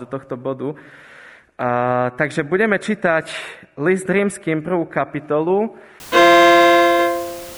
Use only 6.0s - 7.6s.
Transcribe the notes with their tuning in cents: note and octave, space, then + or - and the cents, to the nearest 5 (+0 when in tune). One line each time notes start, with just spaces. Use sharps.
F4 -35 C5 +0